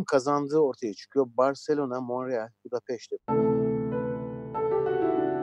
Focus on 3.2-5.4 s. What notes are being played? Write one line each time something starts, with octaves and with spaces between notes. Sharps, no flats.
D2 C3 E3 A4
B4
A4
G4
F#4
E4
D4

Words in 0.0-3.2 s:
kazandığı ortaya çıkıyor. Barcelona, Montreal, Budapeşte,